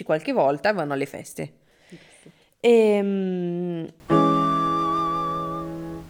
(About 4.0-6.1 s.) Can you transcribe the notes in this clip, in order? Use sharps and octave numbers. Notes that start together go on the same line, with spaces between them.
E3 G#3 C#4 D6